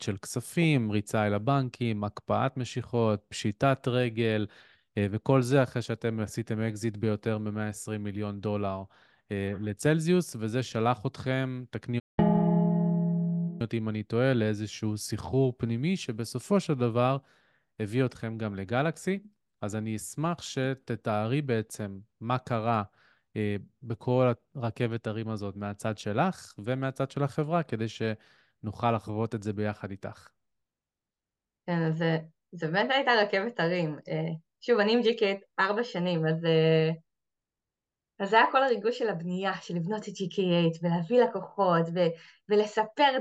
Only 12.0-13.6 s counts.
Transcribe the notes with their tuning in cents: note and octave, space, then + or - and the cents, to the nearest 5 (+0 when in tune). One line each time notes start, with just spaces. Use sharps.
F3 -40 G#3 +0